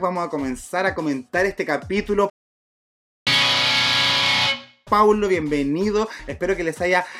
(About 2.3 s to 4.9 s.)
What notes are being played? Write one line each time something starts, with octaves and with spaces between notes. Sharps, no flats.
B2 C#4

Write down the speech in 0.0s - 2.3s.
Vamos a comenzar a comentar este capítulo.